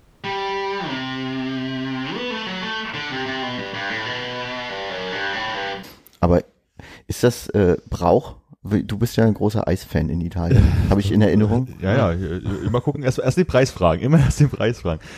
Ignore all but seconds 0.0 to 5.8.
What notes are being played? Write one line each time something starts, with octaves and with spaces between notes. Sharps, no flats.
G3
C3
B3
A3
F#3
A3
D3
C3
C3
B2
G2
G2
A2
B2
G2
F#2
G2
A2
G2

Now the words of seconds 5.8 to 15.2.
Aber ist das äh, Brauch? Du bist ja ein großer Eisfan in Italien. Habe ich in Erinnerung. Ja, ja, äh, immer gucken, erst, erst den Preis fragen, immer erst den Preis fragen.